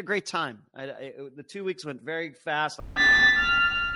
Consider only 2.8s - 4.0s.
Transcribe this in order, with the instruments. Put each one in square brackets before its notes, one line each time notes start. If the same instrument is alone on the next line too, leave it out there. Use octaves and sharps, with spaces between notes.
[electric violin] A6 B6
F6